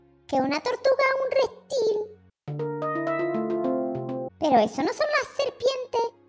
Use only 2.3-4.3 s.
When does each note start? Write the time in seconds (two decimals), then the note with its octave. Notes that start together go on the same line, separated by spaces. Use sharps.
2.48 D3
2.59 A#4
2.82 D#5
2.95 E4
3.07 E5
3.19 F4
3.34 A3
3.50 F4
3.64 C4
3.95 C3
4.09 C4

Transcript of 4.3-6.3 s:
Pero eso no son las serpientes